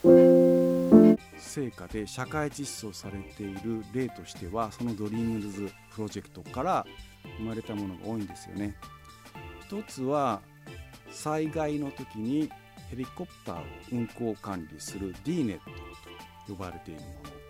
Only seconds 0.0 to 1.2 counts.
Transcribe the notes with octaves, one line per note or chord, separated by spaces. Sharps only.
F3 C4 F4 C5
F3 A3 D4 A4